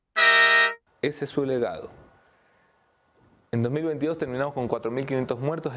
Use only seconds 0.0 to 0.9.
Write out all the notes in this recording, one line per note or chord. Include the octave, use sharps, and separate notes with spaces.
G#3 G4 A#4 D#5 E5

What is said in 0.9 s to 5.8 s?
Ese es su legado. En 2022 terminamos con 4.500 muertos.